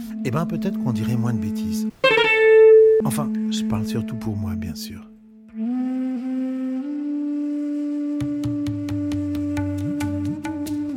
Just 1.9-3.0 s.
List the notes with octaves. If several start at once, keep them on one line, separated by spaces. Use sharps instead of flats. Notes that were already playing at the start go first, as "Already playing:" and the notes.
C5
A4
A#4
A4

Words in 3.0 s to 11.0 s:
Enfin, je parle surtout pour moi, bien sûr.